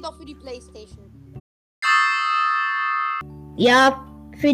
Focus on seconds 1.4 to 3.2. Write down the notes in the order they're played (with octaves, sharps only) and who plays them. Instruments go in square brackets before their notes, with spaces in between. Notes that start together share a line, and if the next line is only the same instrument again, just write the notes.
[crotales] C#6 D#6 E6 G6 A6 C7